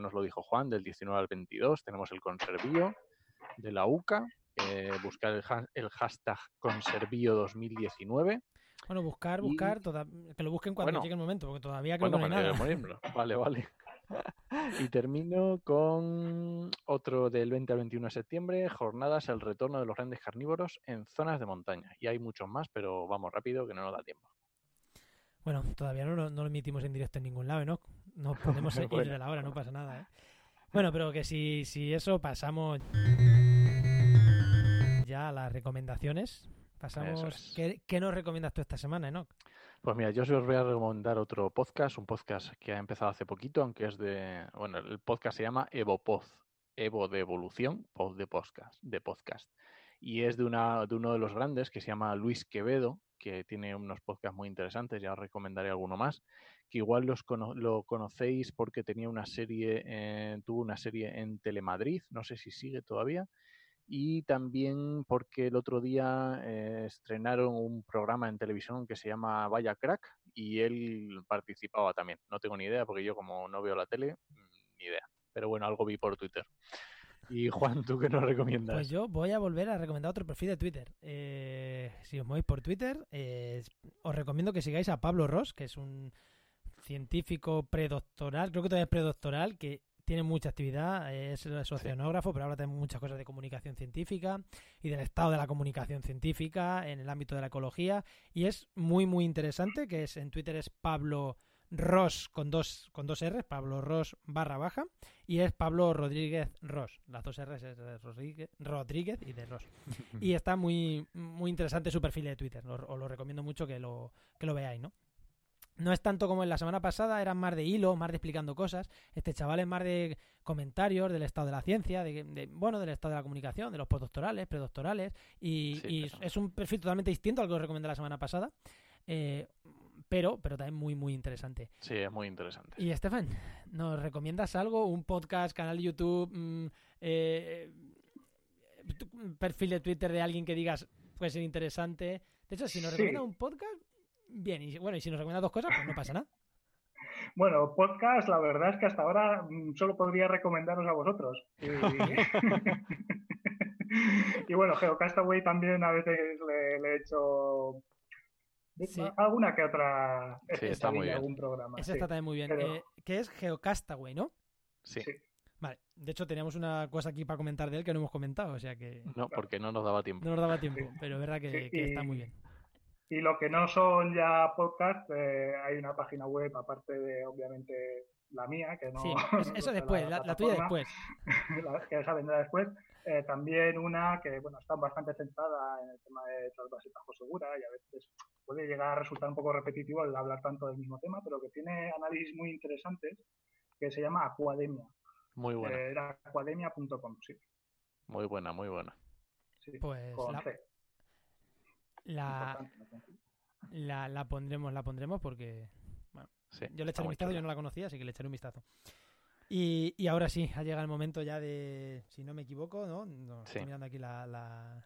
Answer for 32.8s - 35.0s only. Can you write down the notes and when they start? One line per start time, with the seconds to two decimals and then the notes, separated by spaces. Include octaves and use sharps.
32.94 G#2
33.05 B2
33.18 B2
33.26 A#2
33.34 B2
33.66 C3
33.83 C3
34.00 B2
34.15 A2
34.28 G#2
34.40 G2
34.53 G#2
34.64 G#2
34.81 C3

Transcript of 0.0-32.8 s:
nos lo dijo Juan, del 19 al 22, tenemos el Conservío de la UCA. Eh, buscar el, hashtag Conservío 2019. Bueno, buscar, buscar, que lo busquen cuando llegue el momento, porque todavía creo que no hay nada. Vale, vale. y termino con otro del 20 al 21 de septiembre, jornadas el retorno de los grandes carnívoros en zonas de montaña. Y hay muchos más, pero vamos rápido que no nos da tiempo. Bueno, todavía no, lo emitimos en directo en ningún lado, ¿no? No podemos ir de la hora, no pasa nada, ¿eh? Bueno, pero que si, si eso pasamos